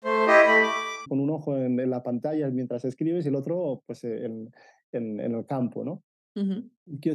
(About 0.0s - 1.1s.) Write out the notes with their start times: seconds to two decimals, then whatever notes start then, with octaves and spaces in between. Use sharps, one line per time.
0.04 A3 C5
0.27 E4 G4 D#5
0.47 A3 B5
0.62 D6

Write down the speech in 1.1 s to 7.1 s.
con un ojo en, la pantalla mientras escribes y el otro, pues en, en, en el campo, ¿no? Quiero